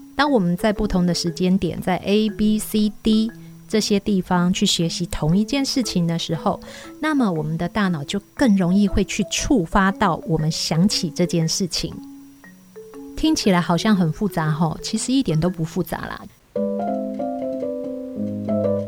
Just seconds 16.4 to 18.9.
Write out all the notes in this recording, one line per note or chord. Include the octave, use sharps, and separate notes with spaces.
G#3 B4 D5
F5
C4 C5 E5
C4 D5 F5
C5 E5
C4
B4 D5
C4
G#2
G#2 C5 E5
B4 D5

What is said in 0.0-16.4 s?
当我们在不同的时间点，在 A、B、C、D 这些地方去学习同一件事情的时候，那么我们的大脑就更容易会去触发到我们想起这件事情。听起来好像很复杂吼，其实一点都不复杂啦，